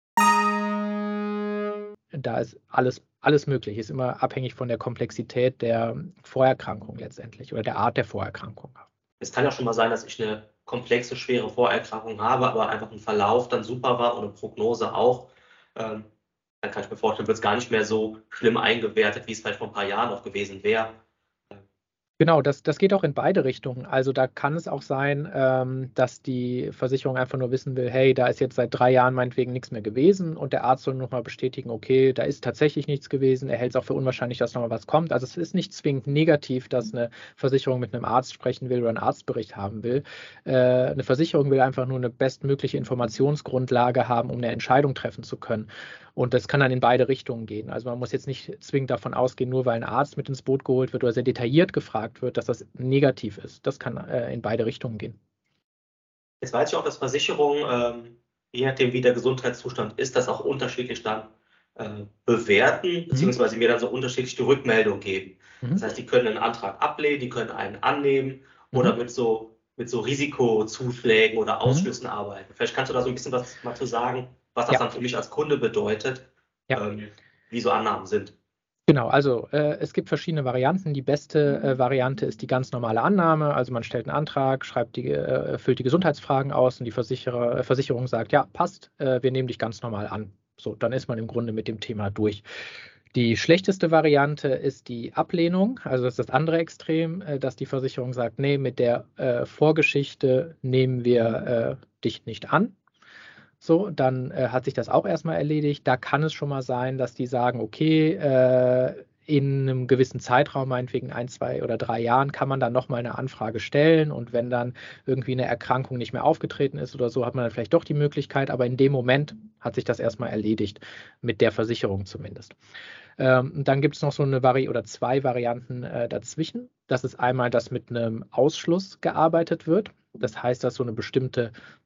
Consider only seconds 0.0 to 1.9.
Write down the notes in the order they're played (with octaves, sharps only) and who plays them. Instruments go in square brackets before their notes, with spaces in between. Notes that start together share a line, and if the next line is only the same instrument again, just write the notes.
[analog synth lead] G#3 [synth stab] A#5 D#6